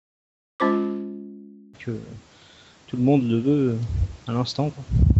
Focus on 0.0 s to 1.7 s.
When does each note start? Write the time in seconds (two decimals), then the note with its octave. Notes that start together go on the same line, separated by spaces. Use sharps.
0.60 G#3 C#4 F4 C5 D6